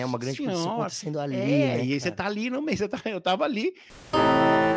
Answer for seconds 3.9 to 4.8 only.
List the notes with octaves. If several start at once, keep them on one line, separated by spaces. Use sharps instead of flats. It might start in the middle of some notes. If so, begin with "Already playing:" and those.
A2 C3 E3 D#4 A6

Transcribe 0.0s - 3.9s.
Uma grande senhora, acontecendo ali. É, né, e você tá ali no meio, você tá, eu tava ali.